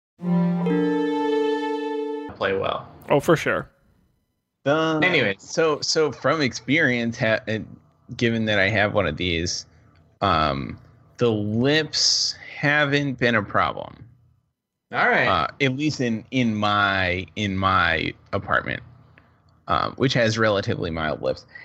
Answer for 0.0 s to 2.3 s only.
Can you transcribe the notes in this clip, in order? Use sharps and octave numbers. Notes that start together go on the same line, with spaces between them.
F3 G3
D4 A4 A#4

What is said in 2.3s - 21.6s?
to play well. oh, for sure. Uh, Anyways. so so from experience, ha- given that I have one of these, um, the lips haven't been a problem. All right. Uh, at least in in my in my apartment, um, which has relatively mild lifts.